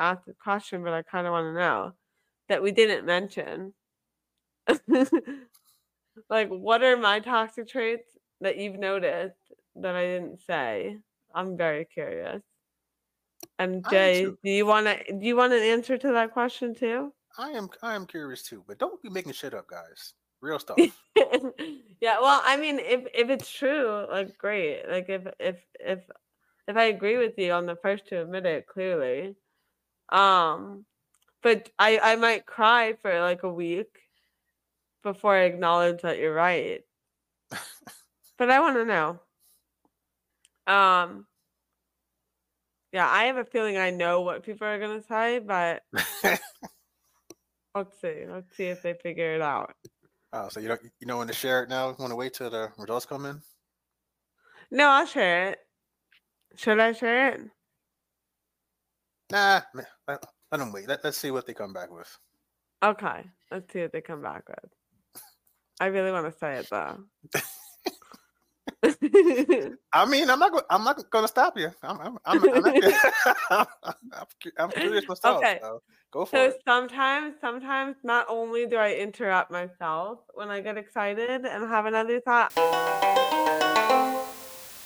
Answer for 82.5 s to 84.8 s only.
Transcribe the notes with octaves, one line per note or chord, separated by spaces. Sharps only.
E3
F#4
G3
G3
C5
D#4
D#3
F#4
A3
C4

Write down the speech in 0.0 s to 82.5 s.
ask the question, but I kind of want to know that we didn't mention. like, what are my toxic traits that you've noticed that I didn't say? I'm very curious. And Jay, do you want to do you want an answer to that question too? I am I am curious too, but don't be making shit up, guys. Real stuff. yeah, well, I mean, if if it's true, like great. Like if if if if I agree with you, I'm the first to admit it clearly. Um, but I I might cry for like a week before I acknowledge that you're right. but I want to know. Um. Yeah, I have a feeling I know what people are gonna say, but let's see. Let's see if they figure it out. oh, so you don't you don't want to share it now? You want to wait till the results come in? No, I'll share it. Should I share it? Nah, let, let them wait. Let, let's see what they come back with. Okay, let's see what they come back with. I really want to say it though. I mean, I'm not. I'm not going to stop you. I'm. I'm. I'm, I'm, I'm curious myself. Okay. So go for so it. sometimes, sometimes not only do I interrupt myself when I get excited and have another thought,